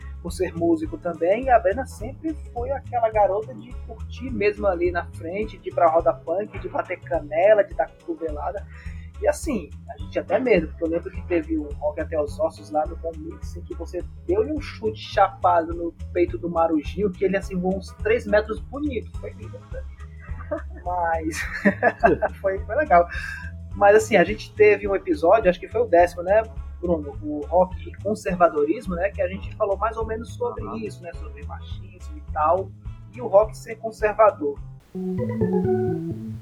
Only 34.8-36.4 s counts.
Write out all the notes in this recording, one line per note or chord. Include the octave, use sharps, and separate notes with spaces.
F#3
A2 B4
B4
F#3 A4
G#4
A2 F#4
E3
A2